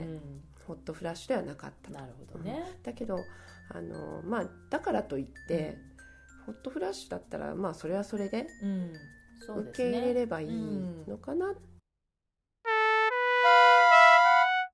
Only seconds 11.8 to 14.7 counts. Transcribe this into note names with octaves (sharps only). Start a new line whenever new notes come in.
A4
B4
F5 B5
E5
F#5